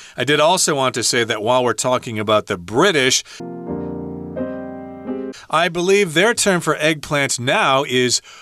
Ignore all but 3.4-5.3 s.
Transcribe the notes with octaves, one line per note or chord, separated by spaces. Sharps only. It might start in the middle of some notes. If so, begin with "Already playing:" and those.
Already playing: C3 F3 A#3 F4
F2 D3 G3 A#3
G3 C4 G4 C5 D#5
G#3 C4 G4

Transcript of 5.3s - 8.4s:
I believe their term for eggplant now is